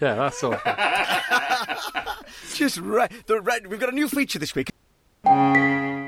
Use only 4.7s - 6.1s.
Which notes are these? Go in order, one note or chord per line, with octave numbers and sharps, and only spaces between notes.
C#3 G5
B6